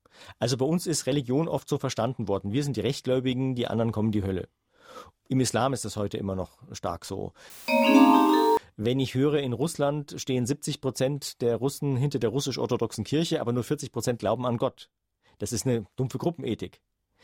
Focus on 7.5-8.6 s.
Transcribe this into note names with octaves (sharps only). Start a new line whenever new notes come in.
A#3 B3 C#5 D#5 A#5
A3 C4 C#4 D#4 G#4
F5 A5 A#5 C6 D6
D#4 G4 G#5
A4 A#5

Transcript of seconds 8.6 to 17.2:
Wenn ich höre, in Russland stehen 70 Prozent der Russen hinter der russisch-orthodoxen Kirche, aber nur 40 Prozent glauben an Gott. Das ist eine dumpfe Gruppenethik.